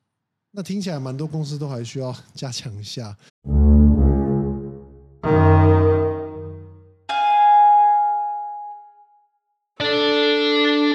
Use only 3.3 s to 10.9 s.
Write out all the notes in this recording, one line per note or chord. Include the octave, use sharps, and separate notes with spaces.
D2
C#2
F#2 D#3
G#4 F5 G#5
D4 A4 D5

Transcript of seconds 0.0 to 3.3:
那听起来蛮多公司都还需要 加强一下。